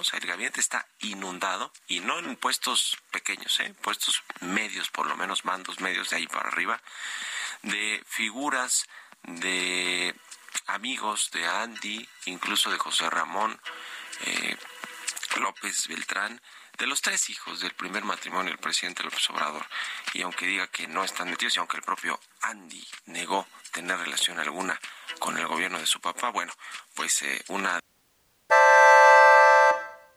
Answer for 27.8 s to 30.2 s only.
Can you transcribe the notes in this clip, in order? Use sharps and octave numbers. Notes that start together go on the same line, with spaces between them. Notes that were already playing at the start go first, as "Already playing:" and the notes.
C5 D5 E5 A5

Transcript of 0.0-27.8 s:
sea, el gabinete está inundado y no en puestos pequeños, ¿eh? Puestos medios, por lo menos mandos medios de ahí para arriba, de figuras de amigos de Andy, incluso de José Ramón eh, López Beltrán, de los tres hijos del primer matrimonio del presidente López Obrador. Y aunque diga que no están metidos y aunque el propio Andy negó tener relación alguna con el gobierno de su papá, bueno, pues eh, una